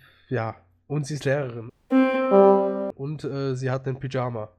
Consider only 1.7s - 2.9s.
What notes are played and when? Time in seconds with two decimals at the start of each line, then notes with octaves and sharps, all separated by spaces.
1.91 C4
2.31 G3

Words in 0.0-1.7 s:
ja. Und sie ist Lehrerin.